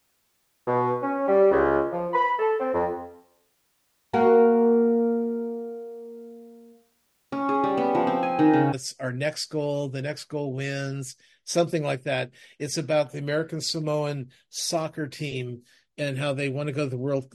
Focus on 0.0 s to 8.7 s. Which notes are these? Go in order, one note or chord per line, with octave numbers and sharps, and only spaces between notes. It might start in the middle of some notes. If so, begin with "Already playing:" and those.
B2
C#4
G3
C#2
F3
B5
A4
C4
F2
A#3 F#4 A#4
C#4
G#4
G3
B3
F3
C4
G#5
D#3
C#3